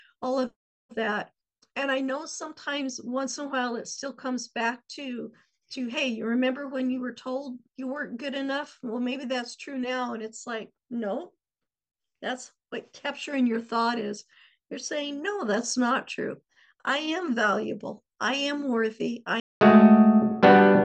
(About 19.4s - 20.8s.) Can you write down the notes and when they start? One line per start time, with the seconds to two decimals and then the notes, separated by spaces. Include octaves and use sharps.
19.61 G#3 A3 F#4
20.43 G3 B3 D4 F#4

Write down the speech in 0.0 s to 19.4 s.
all of that. And I know sometimes once in a while it still comes back to to hey, you remember when you were told you weren't good enough? Well, maybe that's true now. And it's like, no, that's what capturing your thought is. You're saying, no, that's not true. I am valuable. I am worthy. I